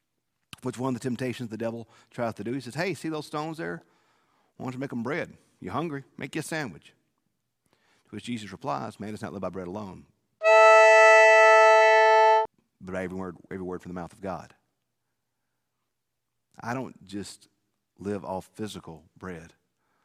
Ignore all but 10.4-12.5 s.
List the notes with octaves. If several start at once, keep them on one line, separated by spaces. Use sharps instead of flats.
A4 E5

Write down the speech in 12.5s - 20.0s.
but by every word, every word from the mouth of God. I don't just live off physical bread,